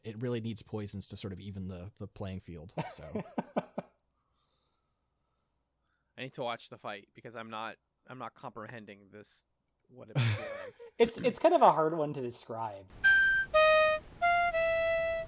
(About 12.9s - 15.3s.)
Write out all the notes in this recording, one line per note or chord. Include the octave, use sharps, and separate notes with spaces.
G6
D#5
F5
E5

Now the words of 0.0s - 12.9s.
it really needs poisons to sort of even the the playing field. So I need to watch the fight because I'm not I'm not comprehending this what it's doing. It's it's kind of a hard one to describe.